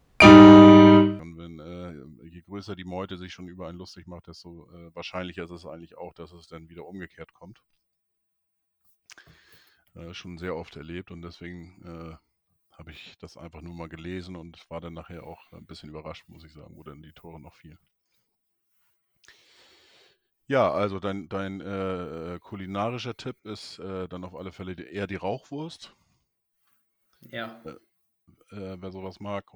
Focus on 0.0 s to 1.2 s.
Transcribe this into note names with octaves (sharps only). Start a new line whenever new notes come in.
G#2 G3 D#4 D7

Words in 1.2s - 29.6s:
Und wenn äh, je größer die Meute sich schon über einen lustig macht, desto äh, wahrscheinlicher ist es eigentlich auch, dass es dann wieder umgekehrt kommt. Äh, schon sehr oft erlebt und deswegen äh, habe ich das einfach nur mal gelesen und war dann nachher auch ein bisschen überrascht, muss ich sagen, wo dann die Tore noch fielen. Ja, also dein, dein äh, kulinarischer Tipp ist äh, dann auf alle Fälle eher die Rauchwurst. Ja. Äh, äh wer sowas mag.